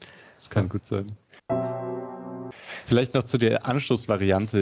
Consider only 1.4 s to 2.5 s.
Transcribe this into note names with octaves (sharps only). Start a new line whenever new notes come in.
B2 F#3 C4 G4 E5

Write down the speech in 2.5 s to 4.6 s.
Vielleicht noch zu der Anschlussvariante.